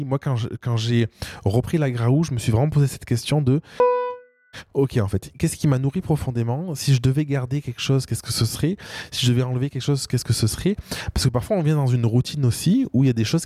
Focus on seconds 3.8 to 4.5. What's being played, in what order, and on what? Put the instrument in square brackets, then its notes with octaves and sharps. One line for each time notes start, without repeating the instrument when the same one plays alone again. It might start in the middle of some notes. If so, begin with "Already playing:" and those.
Already playing: [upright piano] B4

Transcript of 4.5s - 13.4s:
OK, en fait, qu'est-ce qui m'a nourri profondément? Si je devais garder quelque chose, qu'est-ce que ce serait? Si je devais enlever quelque chose, qu'est-ce que ce serait? Parce que parfois, on vient dans une routine aussi où il y a des choses